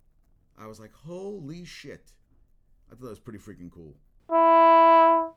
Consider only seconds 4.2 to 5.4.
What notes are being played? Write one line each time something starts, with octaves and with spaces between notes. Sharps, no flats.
E4